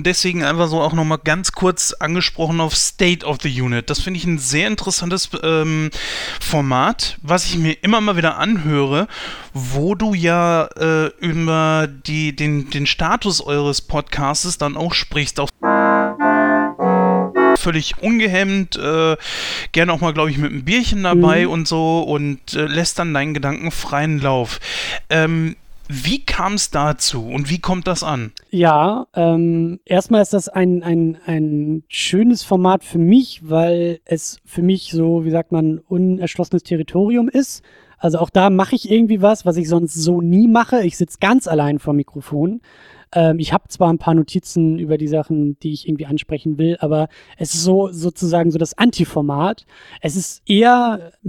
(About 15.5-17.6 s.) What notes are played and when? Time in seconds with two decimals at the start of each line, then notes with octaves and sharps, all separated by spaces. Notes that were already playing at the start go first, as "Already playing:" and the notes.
15.62 A#2 F3 G#3 C4 E4
16.19 C3 F3 A3 D4
16.77 F#2 C#3 F#3 B3
17.34 E3 A3 C#4 F#4